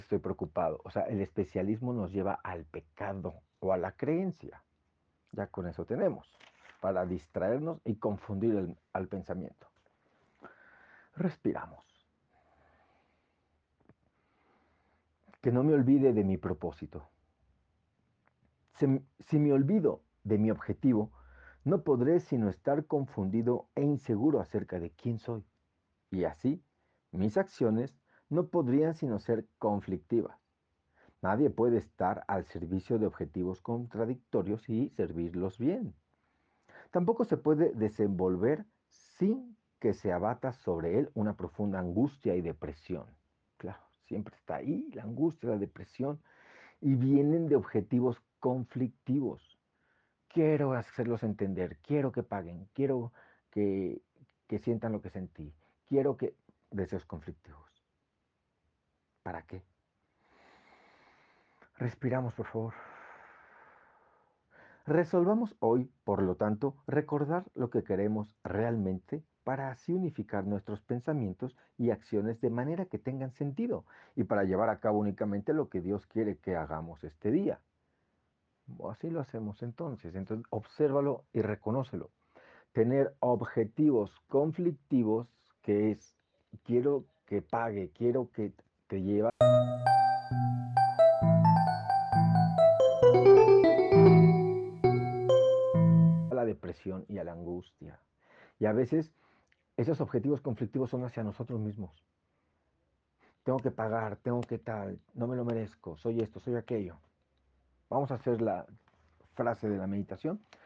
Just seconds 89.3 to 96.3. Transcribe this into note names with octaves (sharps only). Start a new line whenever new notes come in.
B2 D#5
G5
B2
G5
E5
A2 E3
A5
G5
F#5
G5
A2 E3 G5
F#5
E5
C5
B2 B4
F#4
G4
A4
G4
E4
F#4
A2 E3 G4
F#4
B2 F#4
C5
A2 E3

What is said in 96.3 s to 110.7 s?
a la depresión y a la angustia. Y a veces esos objetivos conflictivos son hacia nosotros mismos. Tengo que pagar, tengo que tal, no me lo merezco, soy esto, soy aquello. Vamos a hacer la frase de la meditación.